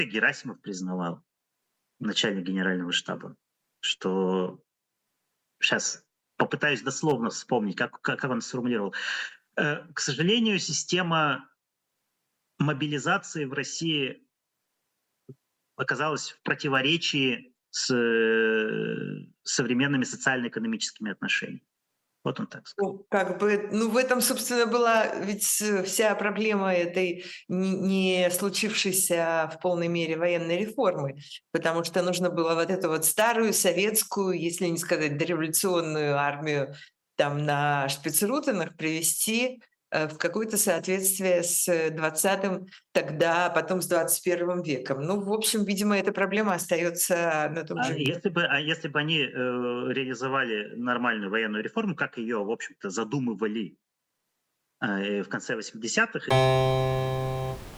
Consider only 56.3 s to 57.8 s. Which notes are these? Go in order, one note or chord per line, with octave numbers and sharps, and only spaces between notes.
C3